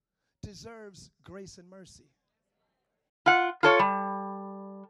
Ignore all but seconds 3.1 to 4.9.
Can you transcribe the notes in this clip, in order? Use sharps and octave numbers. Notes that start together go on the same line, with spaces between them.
F4 F#5
F4 A4 C#5
G3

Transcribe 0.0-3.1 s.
deserves grace and mercy.